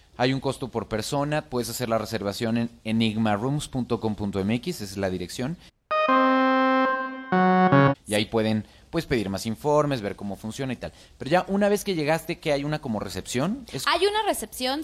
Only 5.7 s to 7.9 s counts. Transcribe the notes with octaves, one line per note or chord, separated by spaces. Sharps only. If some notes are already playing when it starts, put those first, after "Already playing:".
D#5
C4
F#3
C#3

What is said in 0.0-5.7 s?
hay un costo por persona, puedes hacer la reservación en enigmarooms.com.mx, esa es la dirección,